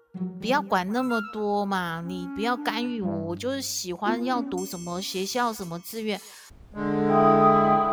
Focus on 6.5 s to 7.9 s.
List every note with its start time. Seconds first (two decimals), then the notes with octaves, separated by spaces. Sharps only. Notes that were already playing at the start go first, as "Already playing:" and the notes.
6.74 D3 G#3
7.09 E4 G5 D#6